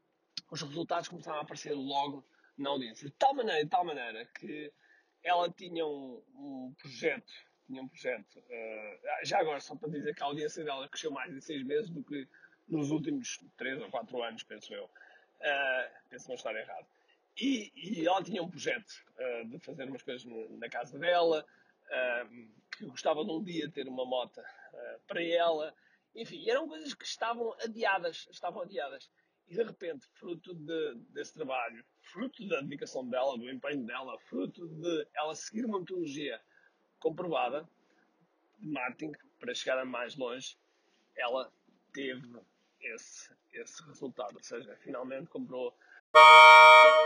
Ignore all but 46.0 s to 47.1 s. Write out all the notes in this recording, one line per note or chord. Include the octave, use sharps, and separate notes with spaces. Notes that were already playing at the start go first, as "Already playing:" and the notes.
A#4 D#5 C#6